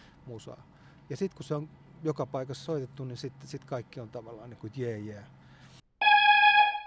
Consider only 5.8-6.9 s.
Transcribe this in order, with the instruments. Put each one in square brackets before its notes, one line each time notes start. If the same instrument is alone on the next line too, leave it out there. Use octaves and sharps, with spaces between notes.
[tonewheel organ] G#5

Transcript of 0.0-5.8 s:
musaa. Ja sitten kun se on joka paikassa soitettu, niin sitten sit kaikki on tavallaan niin kuin jee yeah, yeah.